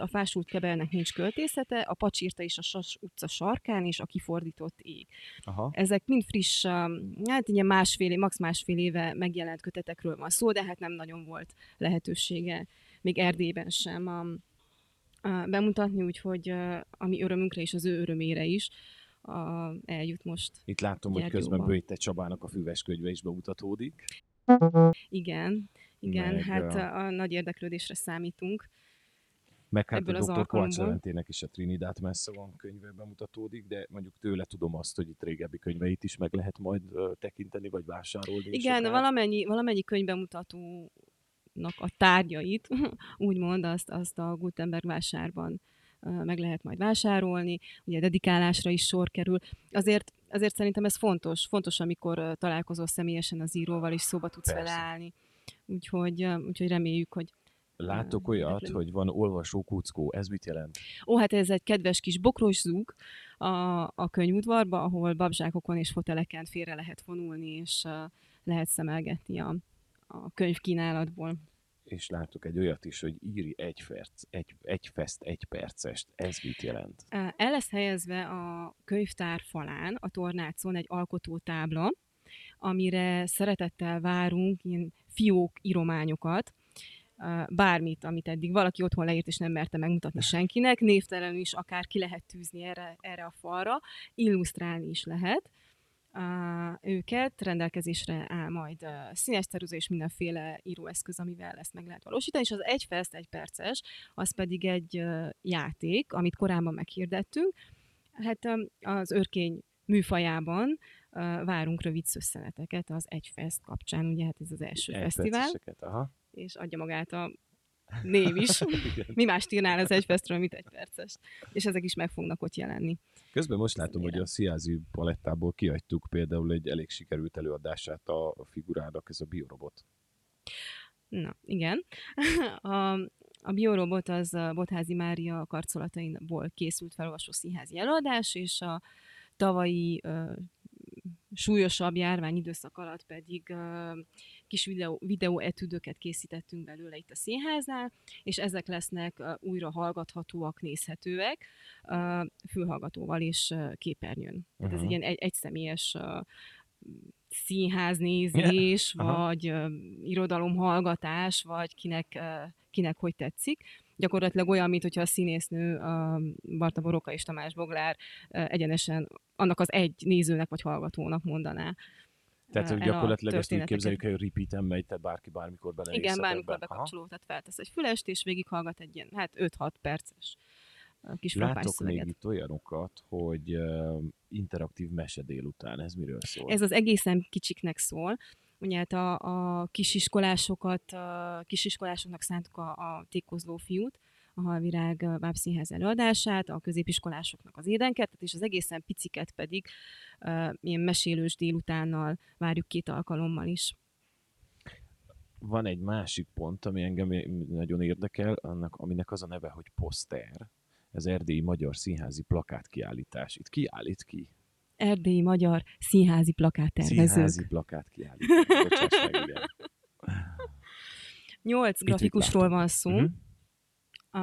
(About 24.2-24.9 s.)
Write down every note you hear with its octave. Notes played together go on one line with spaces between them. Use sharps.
B3
E3
E3